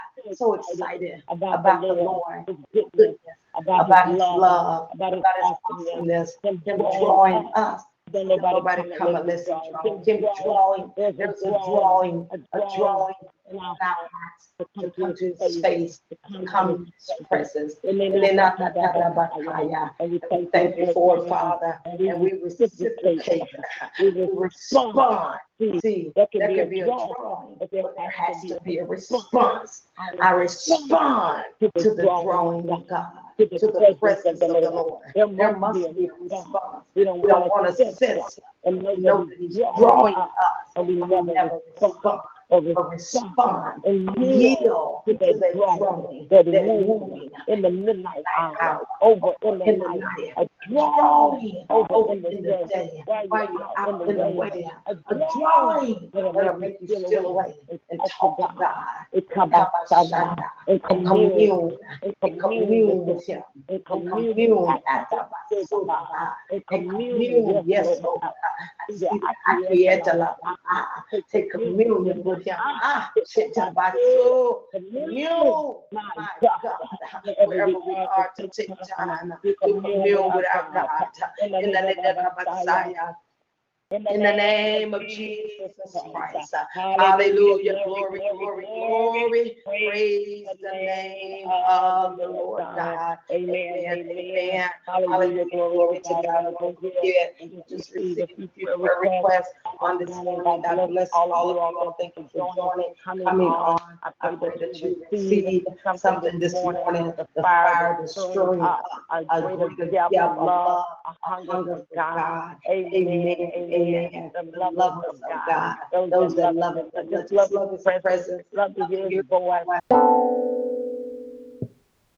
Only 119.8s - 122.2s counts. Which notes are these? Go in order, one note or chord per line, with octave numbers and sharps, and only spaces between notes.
B3 C4 D4 A4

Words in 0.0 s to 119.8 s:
So excited about the Lord, goodness, about His love, about His awesomeness, Him drawing us. Don't nobody come and listen. Him drawing, there's a drawing, a drawing in our our hearts hearts to come to to His His face, face, to to come to to His His presence. And then And then not not uh, that. And we thank you for it, Father, And we reciprocate. We respond. See, there can be a drawing, but there has to be a response. I respond to the drawing of God, to the presence of the Lord. There must be a response. We don't want to sense and know that that He's drawing us, and we but we never never respond But respond and and yield yield to to that drawing, that that moving moving in the midnight hour, hour, over in the in the night, night, a drawing over in the day, while you're out in the way, a a drawing that'll make you you still away and talk to to God. It comes outside and commune, and and commune commune with Him, and and commune commune at at the the Spirit of God, God, and and commune, yes, Lord. Lord. See See the the Akieta Akieta Ah, Take communion with Him. Ah, Shitabasu. Commune, Commune, my God, wherever we are to take time to commune with our God. In the In the name name of of Messiah, in in the name of Jesus Christ. Hallelujah. Glory, glory, glory. Praise the name of the Lord God. Amen. Amen. Amen. Amen. Hallelujah. Glory to God. Go ahead and just receive a few a prayer requests. on this morning. God bless all of you all. Thank you for joining, coming on. I pray that you receive something this morning. The fire, the stirring up, a greater depth of of love, a hunger hunger for for God. God. Amen. Amen. Amen. Amen. The lovers lovers of God. Those that love love Him. Just love love His presence. Love to hear His voice.